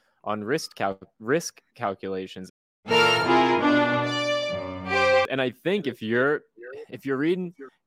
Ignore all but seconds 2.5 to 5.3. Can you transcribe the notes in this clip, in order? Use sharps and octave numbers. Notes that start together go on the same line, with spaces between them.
A#2 E3 A4 A#4 F6
C3 E4 F4 G#4 A#4
B2 D4
D5
F#2
G4 C5